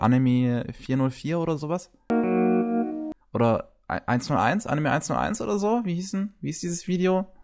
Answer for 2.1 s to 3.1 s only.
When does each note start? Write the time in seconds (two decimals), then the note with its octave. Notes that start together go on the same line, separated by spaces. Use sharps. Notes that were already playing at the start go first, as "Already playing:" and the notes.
Already playing: A#3 D#4 F#4
2.23 F#3